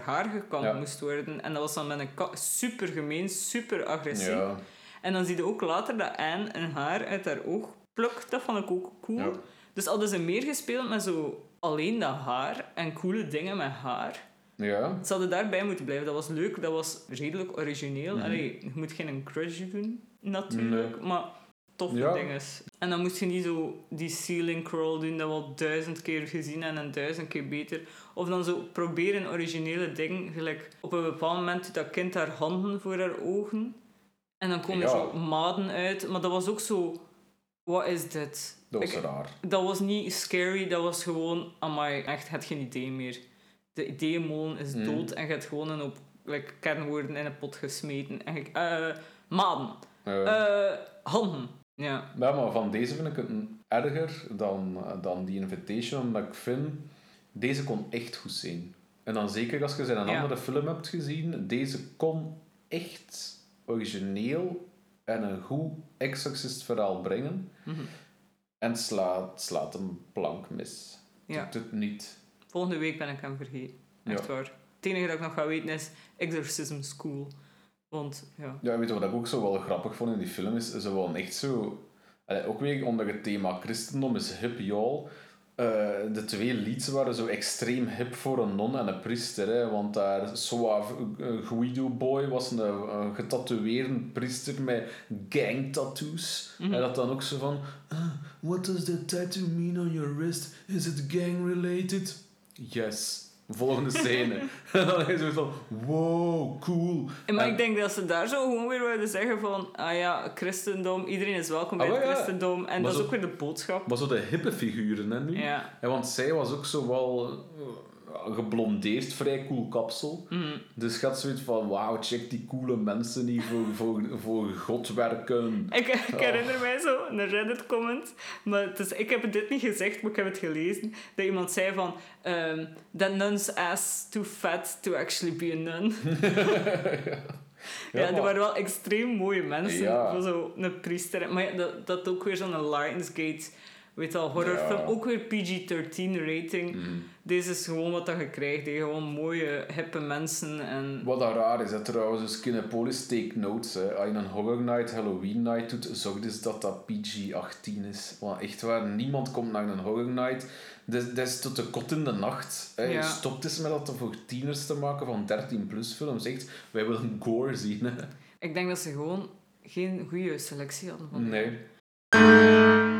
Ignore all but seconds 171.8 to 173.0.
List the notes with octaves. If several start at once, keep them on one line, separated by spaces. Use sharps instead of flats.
G#2 A3 G6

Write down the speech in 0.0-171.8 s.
haar gekamd Ja. moest worden. En dat was dan met een super gemeen, super agressief. Ja. En dan zie je ook later dat Anne een haar uit haar oog plukt. Dat vond ik ook cool. Ja. Dus hadden ze meer gespeeld met zo alleen dat haar en coole dingen met haar. Ja. Ze hadden daarbij moeten blijven. Dat was leuk, dat was redelijk origineel. Allee, je moet geen crush doen, natuurlijk. Maar toffe Ja. dingen. En dan moest je niet zo die ceiling crawl doen, dat we al duizend keer gezien en een duizend keer beter. Of dan zo proberen originele dingen. Gelijk op een bepaald moment doet dat kind haar handen voor haar ogen. En dan komen er Ja. zo maden uit. Maar dat was ook zo... Wat is dit? Dat was Ik- raar. dat was niet scary, dat was gewoon, amai, echt, het geen idee meer. De ideeënmolen is Mm. dood en je hebt gewoon een op like, kernwoorden in een pot gesmeten. En ik, eh, maden, Eh, eh, handen. Ja. Ja, maar van deze vind ik het erger dan, dan die Invitation, omdat ik vind, deze kon echt goed zijn. En dan zeker als je ze in een Ja. andere film hebt gezien, deze kon echt origineel en een goed exorcist verhaal brengen. Mhm. En slaat, slaat een plank mis. Ja. Doet het niet. Volgende week ben ik hem vergeten. Echt Ja. waar. Het enige dat ik nog ga weten is Exorcism School. Want, ja. Ja, weet je wat ik ook zo wel grappig vond in die film is? Ze wilden echt zo... Allee, ook weer onder het thema christendom is hip, y'all. Eh, de twee leads waren zo extreem hip voor een non en een priester. Hè, want daar Suave eh, Guido Boy was een, een getatoeëerde priester met gang tattoos. En dat dan ook zo van... "Ah, what does that tattoo mean on your wrist? Is it gang related? Yes. Volgende scène. en dan is het van... Wow, cool. En maar En- ik denk dat ze daar zo gewoon weer wilden zeggen van... Ah ja, christendom, iedereen is welkom bij Ah, het wel, ja. christendom. En Maar dat is ook weer de boodschap. Maar zo de hippe figuren, hè, nu. Ja. En want zij was ook zo wel eh, geblondeerd, vrij cool kapsel. Mhm. Dus gaat zoiets van, wauw, check die coole mensen die voor, voor, voor God werken. Ik, ik Oh. herinner mij zo een Reddit-comment, maar het is, ik heb dit niet gezegd, maar ik heb het gelezen, dat iemand zei van ehm that nun's ass too fat to actually be a nun. ja, maar- waren wel extreem mooie mensen Ja. voor zo'n priester. Maar ja, dat, dat ook weer zo'n Lionsgate, weet je wel, horrorfilm, Ja. ook weer PG-13 rating. Mhm. Deze is gewoon wat dat je krijgt, hè. gewoon mooie, hippe mensen en... Wat dat raar is, hè, trouwens, dus Kinepolis take notes. Hè. Als je een Horror Night, Halloween Night doet, zorg dus dat dat PG-18 is. Want echt waar, niemand komt naar een Horror Night. Dat is tot de kot in de nacht. Hè. Ja. Stop eens met dat voor tieners te maken van 13-plus films. Echt, wij willen gore zien. Hè. Ik denk dat ze gewoon geen goede selectie hadden van Nee.